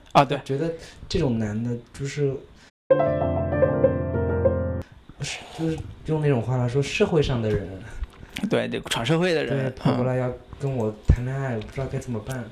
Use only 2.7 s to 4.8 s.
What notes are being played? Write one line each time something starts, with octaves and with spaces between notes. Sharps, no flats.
D3 C5
E5
F1 D5
F2 E5
F1 E5
D3 D5
C5
F2
A#4
F1 C5
F1
F1 A#4
F2 A#4
F1 C5